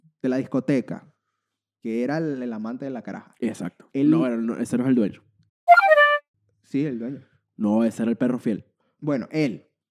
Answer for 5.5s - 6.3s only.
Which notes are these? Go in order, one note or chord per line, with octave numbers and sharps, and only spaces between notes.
F5
F6
G5
D#5
D5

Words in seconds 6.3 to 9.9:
Sí, el dueño. No, ese era el perro fiel. Bueno, él,